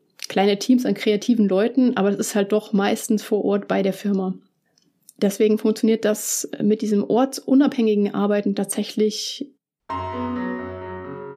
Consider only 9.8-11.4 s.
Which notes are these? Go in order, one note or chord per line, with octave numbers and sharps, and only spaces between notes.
F#2 A#5 C6
B3
F#3
F#2
F#3
C#3